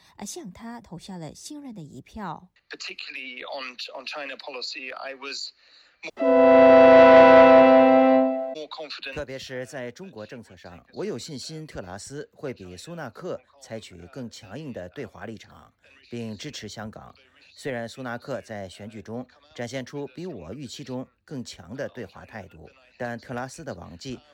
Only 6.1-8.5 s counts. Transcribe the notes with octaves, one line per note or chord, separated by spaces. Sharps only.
C4 B4 E5